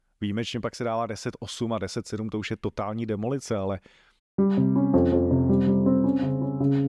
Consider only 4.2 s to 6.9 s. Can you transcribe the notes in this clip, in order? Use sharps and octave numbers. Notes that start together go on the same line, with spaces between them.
G3
C3
C#4
F2
F2
C3
G3
G3
C4
C#4
C#3
C#4
C#3